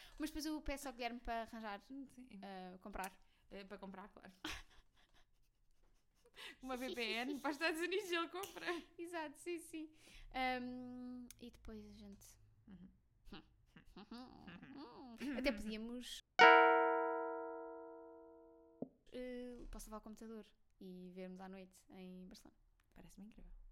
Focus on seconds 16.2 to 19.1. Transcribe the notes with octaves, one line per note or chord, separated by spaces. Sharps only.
E4 A#4 F#5